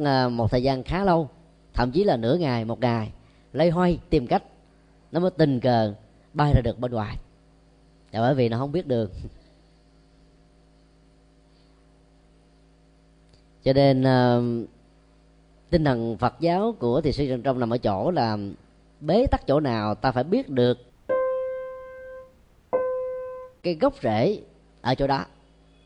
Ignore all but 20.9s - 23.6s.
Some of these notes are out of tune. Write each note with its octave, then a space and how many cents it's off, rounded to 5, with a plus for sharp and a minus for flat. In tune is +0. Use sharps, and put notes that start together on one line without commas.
C5 -15
C5 -40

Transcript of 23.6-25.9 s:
cái gốc rễ ở chỗ đó